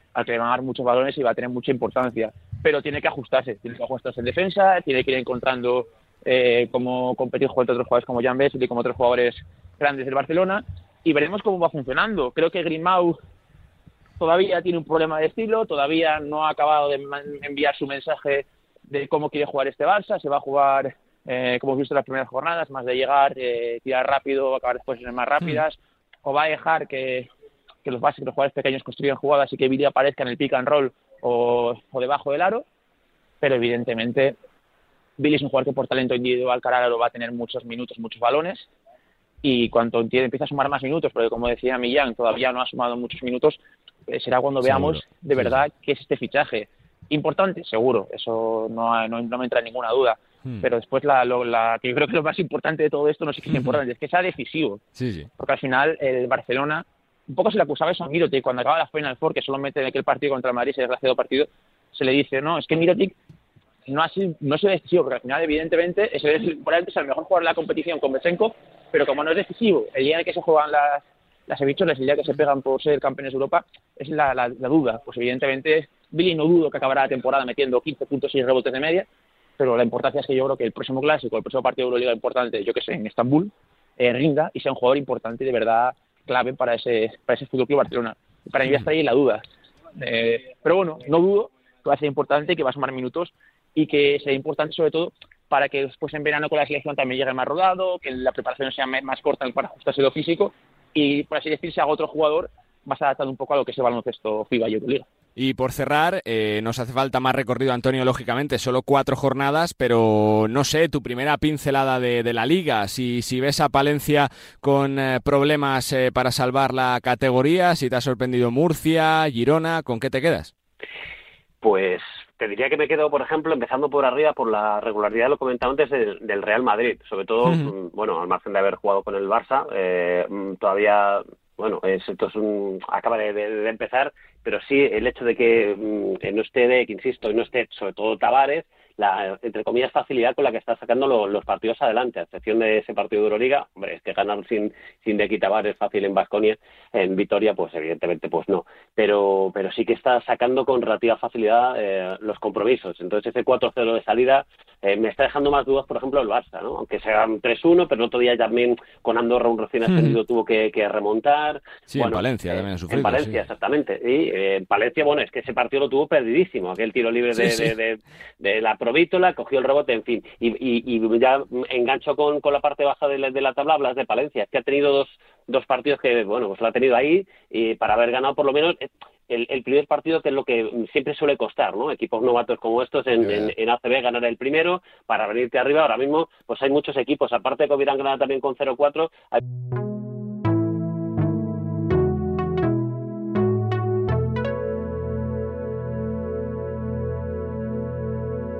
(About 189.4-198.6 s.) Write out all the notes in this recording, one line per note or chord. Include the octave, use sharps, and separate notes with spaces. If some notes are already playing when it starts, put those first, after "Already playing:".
Already playing: B2
B2 G#3
A2 E3 A3 E4
G#2 D#3 A3
E2 C#3 E3 G#3 F#4
F#4
F#4
B2 G#3 E4
A2 G#3 F#4
F#4
E2 B2 A3 A4
B4
C#5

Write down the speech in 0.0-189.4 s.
al que van a dar muchos balones y va a tener mucha importancia. Pero tiene que ajustarse, tiene que ajustarse en defensa, tiene que ir encontrando eh, cómo competir contra otros jugadores como Jan Bessel y como otros jugadores grandes del Barcelona y veremos cómo va funcionando. Creo que Grimau todavía tiene un problema de estilo, todavía no ha acabado de enviar su mensaje de cómo quiere jugar este Barça, se va a jugar eh, como hemos visto en las primeras jornadas, más de llegar, eh, tirar rápido, acabar después en más rápidas, o va a dejar que, los básicos, los jugadores pequeños construyan jugadas y que Billy aparezca en el pick and roll o, debajo del aro, pero evidentemente Billy es un jugador que por talento individual cara va a tener muchos minutos, muchos balones, y cuando empieza a sumar más minutos, porque como decía Millán, todavía no ha sumado muchos minutos, será cuando veamos de verdad qué es este fichaje. Importante, seguro, eso no, no, no me entra en ninguna duda Hmm. Pero después, la, la, que yo creo que lo más importante de todo esto, no sé qué es importante, es que sea decisivo. Sí, sí. Porque al final, el Barcelona, un poco se le acusaba eso a Mirotic, cuando acaba la Final Four, que solo mete en aquel partido contra el Madrid, ese desgraciado partido, se le dice, no, es que Mirotic no ha sido, no ha sido decisivo, porque al final, evidentemente, es el, probablemente es el mejor jugador de la competición con Besenko, pero como no es decisivo, el día en el que se juegan las, las el día que se pegan por ser campeones de Europa, es la, la, la duda. Pues evidentemente, Billy no dudo que acabará la temporada metiendo 15 puntos y rebotes de media, pero la importancia es que yo creo que el próximo clásico, el próximo partido de Euroliga importante, yo que sé, en Estambul, eh, rinda y sea un jugador importante y de verdad clave para ese, para ese Fútbol Club Barcelona. Para mí está ahí la duda. Eh, pero bueno, no dudo que va a ser importante, que va a sumar minutos y que sea importante sobre todo para que después en verano con la selección también llegue más rodado, que la preparación sea más corta para ajustarse lo físico y, por así decirse, haga otro jugador más adaptado un poco a lo que es el baloncesto FIBA y Euroliga. Y por cerrar, eh, nos hace falta más recorrido, Antonio, lógicamente, solo cuatro jornadas, pero no sé, tu primera pincelada de, la liga, si, si ves a Palencia con eh, problemas eh, para salvar la categoría, si te ha sorprendido Murcia, Girona, ¿con qué te quedas? Pues te diría que me quedo, por ejemplo, empezando por arriba, por la regularidad, lo comentaba antes, del, Real Madrid. Sobre todo, mm, bueno, al margen de haber jugado con el Barça, eh, mm, todavía bueno, esto es un, acaba de, empezar, pero sí el hecho de que mm, no esté de, que insisto, no esté sobre todo Tavares, la, entre comillas, facilidad con la que está sacando los partidos adelante, a excepción de ese partido de Euroliga, hombre, es que ganar sin, sin de Quitabar es fácil en Basconia, en Vitoria, pues evidentemente pues no, pero, pero sí que está sacando con relativa facilidad eh, los compromisos, entonces ese 4-0 de salida eh, me está dejando más dudas, por ejemplo, el Barça, ¿no? aunque sean 3-1, pero el otro día también con Andorra un recién ascendido tuvo que, remontar. Sí, en Valencia también En Valencia, exactamente. Y eh, en Valencia, bueno, es que ese partido lo tuvo perdidísimo, aquel tiro libre de, de, de la Provítola, cogió el rebote, en fin, y, y, ya engancho con, con, la parte baja de la, de la tabla, hablas de Palencia, que ha tenido dos, dos partidos que, bueno, pues lo ha tenido ahí, y para haber ganado por lo menos el, primer partido que es lo que siempre suele costar, ¿no? Equipos novatos como estos en, en, ACB ganar el primero para venirte arriba. Ahora mismo, pues hay muchos equipos, aparte de que hubieran ganado también con 0-4, hay